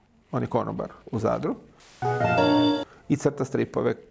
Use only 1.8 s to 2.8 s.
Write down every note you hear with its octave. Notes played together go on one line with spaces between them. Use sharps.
B2 G#4 F#5
A#2 D#5 F5 A5
D4 A#4 C#5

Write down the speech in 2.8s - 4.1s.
i crta stripove